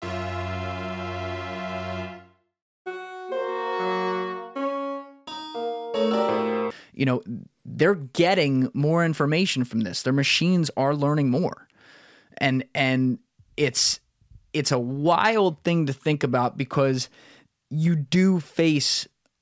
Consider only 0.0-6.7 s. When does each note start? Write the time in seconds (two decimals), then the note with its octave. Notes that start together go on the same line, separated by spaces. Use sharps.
0.02 F#2 F4 E5
2.86 F#4
3.32 A#3 F#4 C5
3.79 F#3
4.56 C#4
5.28 D#4
5.54 A#3
5.94 A3 D#4 C#5 D#5
6.11 D4 F#4 G4 A#4 D5 E6
6.28 A2 C5